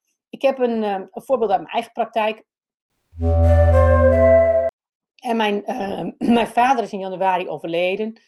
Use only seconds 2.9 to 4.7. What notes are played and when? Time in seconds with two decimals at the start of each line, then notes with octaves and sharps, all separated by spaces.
3.15 E2
3.45 D5
3.72 C5
4.11 E5